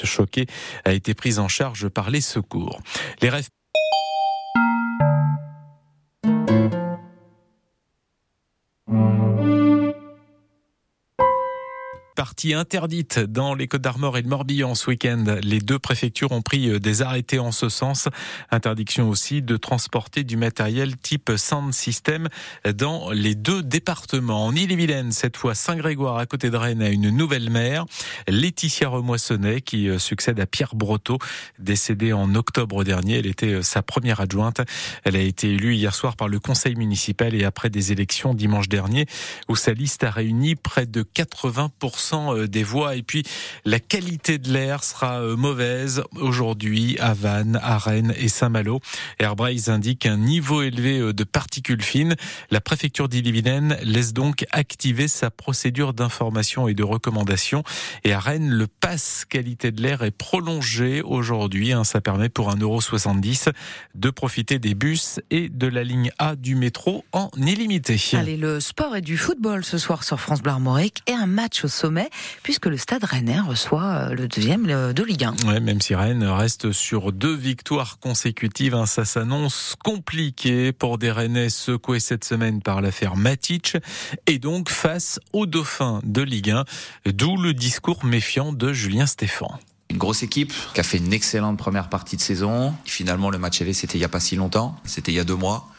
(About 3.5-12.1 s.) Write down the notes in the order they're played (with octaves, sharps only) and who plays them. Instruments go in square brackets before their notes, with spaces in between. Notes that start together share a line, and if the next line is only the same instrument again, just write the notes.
[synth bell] D#5
G5
A#3
D3
[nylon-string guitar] D#3 A3
D#2 A2 E4 F4 C5 C#5
F3
[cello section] A2 G3
D4
[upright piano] C5 B5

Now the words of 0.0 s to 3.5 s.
choquée a été prise en charge par les secours. Les rêves